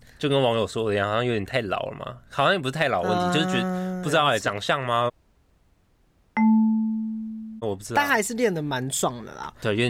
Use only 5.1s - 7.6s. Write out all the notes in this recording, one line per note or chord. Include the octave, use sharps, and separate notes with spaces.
A3